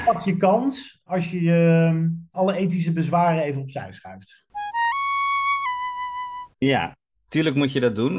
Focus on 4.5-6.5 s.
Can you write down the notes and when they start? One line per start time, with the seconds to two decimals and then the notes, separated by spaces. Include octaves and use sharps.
4.55 G#5
4.73 A#5
4.92 C#6
5.66 B5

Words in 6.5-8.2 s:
Ja, tuurlijk moet je dat doen.